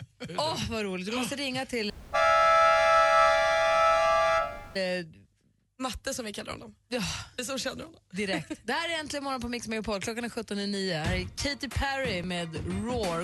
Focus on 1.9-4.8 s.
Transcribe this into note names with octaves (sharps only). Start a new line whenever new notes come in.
D5 E5 F5 G#5 D6 E6